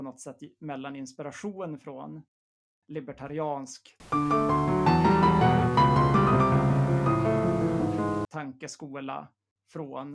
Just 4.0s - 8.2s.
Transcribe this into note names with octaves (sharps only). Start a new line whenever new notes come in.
D3 D6
A3 D6
D2 C6
F#3
E2 A5
G3 A#5
E1 B5
B2 F#5
B2
C#2 B5
C#2 C6
G3 D6
D#6
C3
D6
C#2
C#2
F3
A2 D#6
A3
A#1
E3
G#2
G#3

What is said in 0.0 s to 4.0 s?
något sätt mellan inspiration från libertariansk